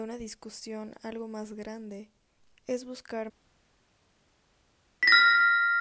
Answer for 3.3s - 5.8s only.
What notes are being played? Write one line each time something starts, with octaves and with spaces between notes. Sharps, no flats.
F6 A#6 B6